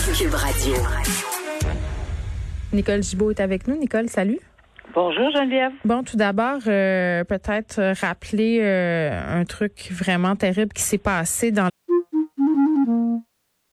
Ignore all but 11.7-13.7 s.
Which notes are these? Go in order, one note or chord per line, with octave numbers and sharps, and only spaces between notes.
F4
D#4
C#4
D#4
C#4
D#4
C#4
A#3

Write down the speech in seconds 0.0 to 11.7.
Cube Radio. Nicole Gibault est avec nous. Nicole, salut. Bonjour Geneviève. Bon, tout d'abord, euh, peut-être rappeler euh, un truc vraiment terrible qui s'est passé dans